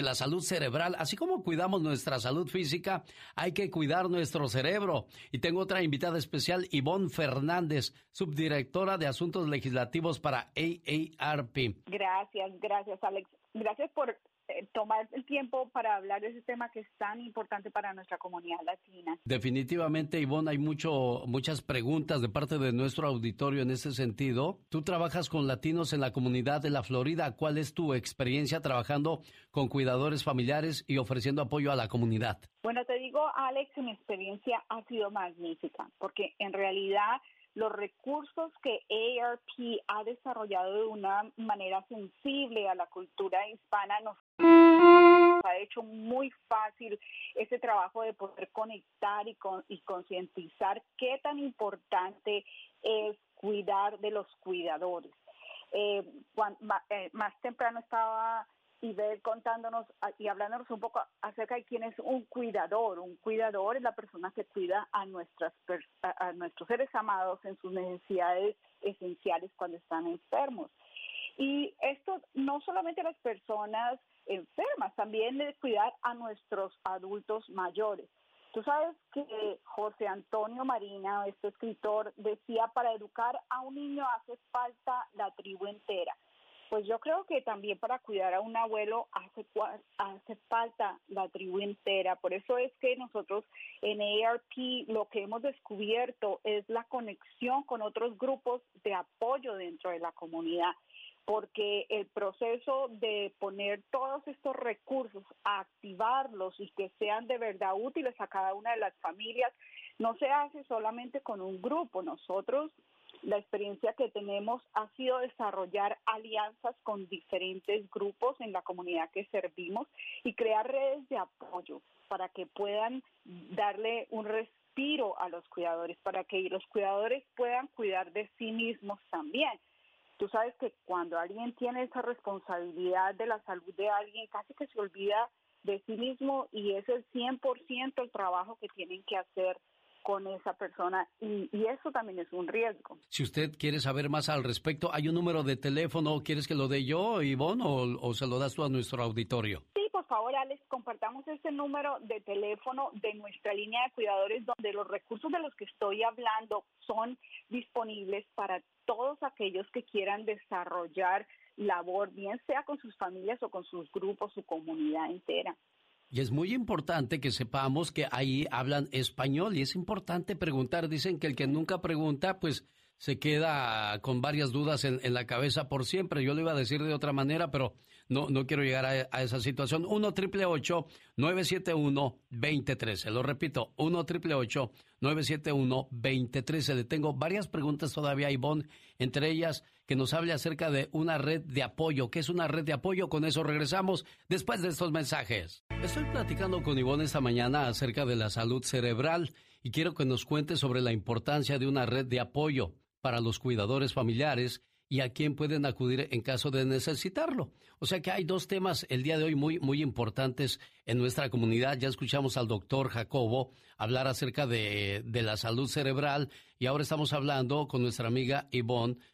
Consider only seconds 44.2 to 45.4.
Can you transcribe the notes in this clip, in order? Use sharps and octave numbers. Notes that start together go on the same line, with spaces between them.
E4
F4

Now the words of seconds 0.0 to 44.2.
la salud cerebral. Así como cuidamos nuestra salud física, hay que cuidar nuestro cerebro. Y tengo otra invitada especial, Ivonne Fernández, subdirectora de Asuntos Legislativos para AARP. Gracias, gracias, Alex. Gracias por tomar el tiempo para hablar de ese tema que es tan importante para nuestra comunidad latina. Definitivamente, Ivonne, hay mucho, muchas preguntas de parte de nuestro auditorio en ese sentido. Tú trabajas con latinos en la comunidad de la Florida. ¿Cuál es tu experiencia trabajando con cuidadores familiares y ofreciendo apoyo a la comunidad? Bueno, te digo, Alex, mi experiencia ha sido magnífica, porque en realidad los recursos que ARP ha desarrollado de una manera sensible a la cultura hispana nos